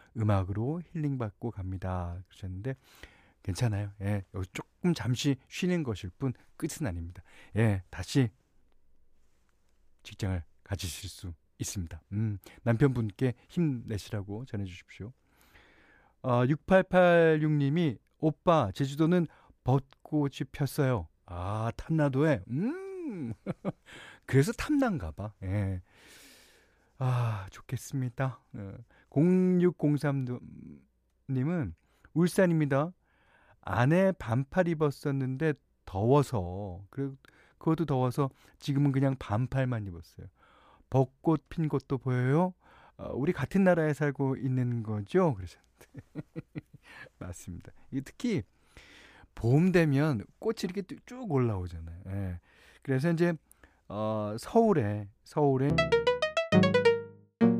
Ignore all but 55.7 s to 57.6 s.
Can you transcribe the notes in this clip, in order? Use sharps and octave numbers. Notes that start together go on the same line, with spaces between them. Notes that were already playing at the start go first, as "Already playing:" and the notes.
Already playing: D2 C3 E3
E5
A#4
B4
D#5
E5
G#2 D#3 F#3 D#5
C#5
B4
A#4
A#2 F#3 A#3